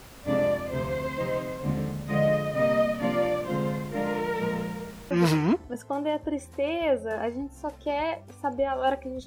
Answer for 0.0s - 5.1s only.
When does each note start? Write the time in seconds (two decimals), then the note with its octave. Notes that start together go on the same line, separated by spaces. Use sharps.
0.25 F2 C3 F3 G#3 D4 D5
0.72 D2 C3 F3 C5
1.17 C3 F3 C4 D#4
1.63 D#2 D3 F3 G#3 C4
2.09 D3 F3 G#3 D#5
2.54 C3 G3 A#3 D#5
3.00 C3 F3 A#3 D4 F4 D5
3.46 D3 G#3 C4 F4 C5
3.92 D3 F3 G#3 D4 F4 A#4
4.38 A#2 F3 G#3